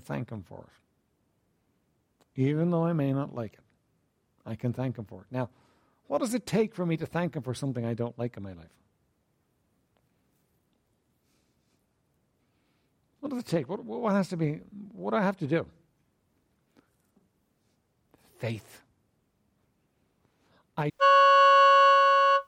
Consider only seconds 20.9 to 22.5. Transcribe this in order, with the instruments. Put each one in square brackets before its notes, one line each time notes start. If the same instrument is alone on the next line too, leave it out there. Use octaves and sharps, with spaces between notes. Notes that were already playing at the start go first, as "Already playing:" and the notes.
[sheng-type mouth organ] C#5 F#6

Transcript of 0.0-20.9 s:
thank Him for it. Even though I may not like it, I can thank Him for it. Now, what does it take for me to thank Him for something I don't like in my life? What does it take? What, what has to be? What do I have to do? Faith. I